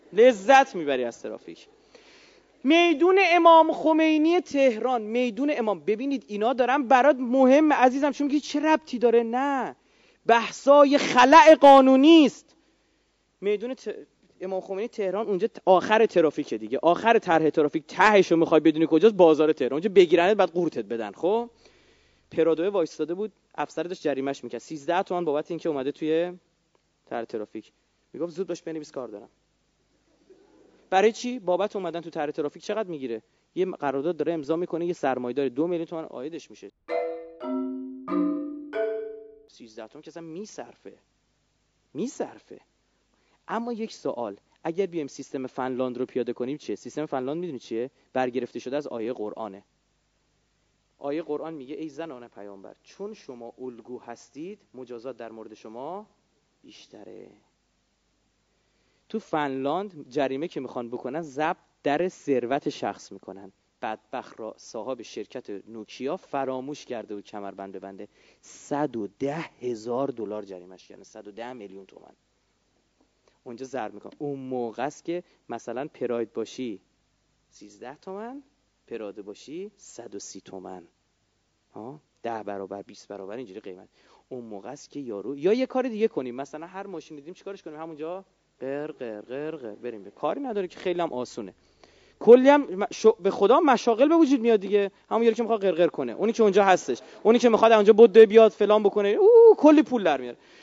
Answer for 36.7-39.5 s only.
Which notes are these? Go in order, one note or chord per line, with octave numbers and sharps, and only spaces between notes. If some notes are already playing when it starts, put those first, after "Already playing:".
E4 B4 D5 E5 F5
C4 F#4 D#5
F#3 D4 E4 F4 C5
G#4 A4 E5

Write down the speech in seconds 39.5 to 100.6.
13 تومن که اصلا میصرفه. میصرفه. اما یک سوال. اگر بیایم سیستم فنلاند رو پیاده کنیم چیه؟ سیستم فنلاند می‌دونی چیه؟ برگرفته شده از آیه قرآنه. آیه قرآن میگه ای زنان پیامبر چون شما الگو هستید مجازات در مورد شما بیشتره. تو فنلاند جریمه که می‌خوان بکنن ضبط در ثروت شخص می‌کنن. بدبخ را صاحب شرکت نوکیا فراموش کرده و کمربند ببنده. 110 هزار دلار جریمش کردن. 110 میلیون تومن اونجا ضرب می‌کنن اون موقع است که مثلا پراید باشی 13 تومن پراده باشی 130 تومن. ها؟ ده برابر 20 برابر اینجوری قیمت. اون موقع است که یارو یا یه کار دیگه کنیم. مثلا هر ماشین دیدیم چیکارش کنیم؟ همونجا قر قر قر قر. بریم. به کاری نداره که خیلی هم آسونه. کلی هم به خدا مشاغل به وجود میاد دیگه. همون یاری که می‌خواد قرقر کنه. اونی که اونجا هستش. اونی که می‌خواد اونجا بده بیاد فلان بکنه. او کلی پول در میاره.